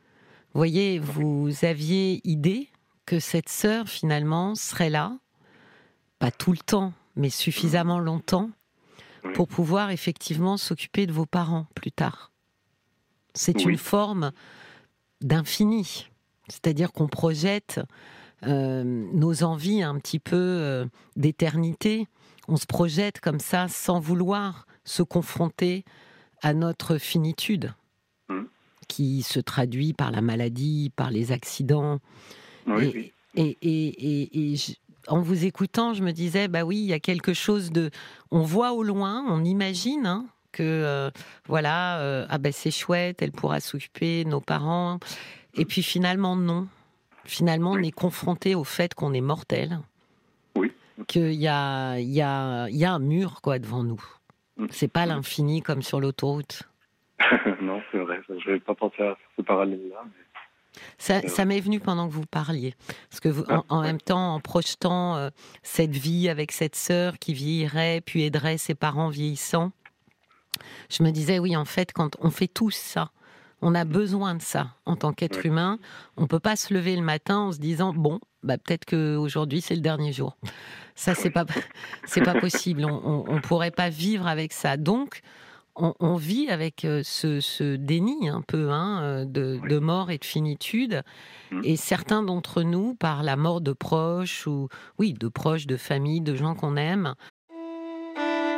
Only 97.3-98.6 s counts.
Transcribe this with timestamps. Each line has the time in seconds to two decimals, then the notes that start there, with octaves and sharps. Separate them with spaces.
97.51 E4
98.16 D4 E4